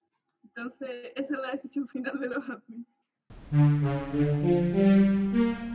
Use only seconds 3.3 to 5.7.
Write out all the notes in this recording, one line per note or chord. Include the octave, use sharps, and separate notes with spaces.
D3
C#3
D3
F3
G3
A#3